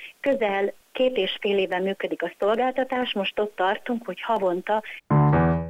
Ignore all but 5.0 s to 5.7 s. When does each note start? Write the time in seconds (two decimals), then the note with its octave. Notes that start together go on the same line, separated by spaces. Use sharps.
5.10 D2 D3
5.33 E2 E3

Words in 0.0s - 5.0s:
közel két és fél éven működik a szolgáltatás, most ott tartunk, hogy havonta